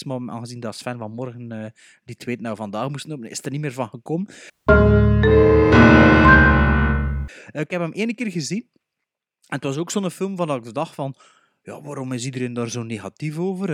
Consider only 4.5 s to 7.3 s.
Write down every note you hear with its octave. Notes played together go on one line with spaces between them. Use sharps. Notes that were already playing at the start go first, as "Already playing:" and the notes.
D2 A2 F#3 G#3 F6
D#2 A4 C5
F1 A#2 D3
C#2 G3 C6 G6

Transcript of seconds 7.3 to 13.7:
Ik heb hem één keer gezien. En het was ook zo'n film van dat ik dacht van... Ja, waarom is iedereen daar zo negatief over?